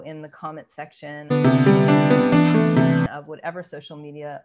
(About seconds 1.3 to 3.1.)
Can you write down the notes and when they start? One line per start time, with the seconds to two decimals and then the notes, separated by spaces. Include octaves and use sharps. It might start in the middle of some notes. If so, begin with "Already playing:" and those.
Already playing: D3 B3 D4
1.44 C3
1.66 G3
1.88 D4
2.10 B3
2.32 E3 D4
2.54 A3
2.76 C3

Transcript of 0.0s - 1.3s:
in the comment section